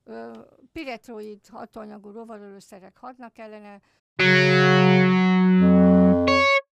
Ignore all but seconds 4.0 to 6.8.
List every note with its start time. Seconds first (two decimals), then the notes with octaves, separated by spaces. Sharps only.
4.20 C#3 F#3
5.57 F2
6.28 C#5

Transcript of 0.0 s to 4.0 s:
Ö, piretroid hatóanyagú rovarölőszerek hatnak ellene,